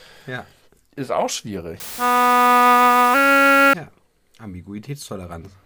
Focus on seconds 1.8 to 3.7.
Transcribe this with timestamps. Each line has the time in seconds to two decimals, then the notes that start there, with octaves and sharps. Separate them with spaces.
2.01 B3
3.14 C#4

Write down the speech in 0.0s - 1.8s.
Ja, ist auch schwierig.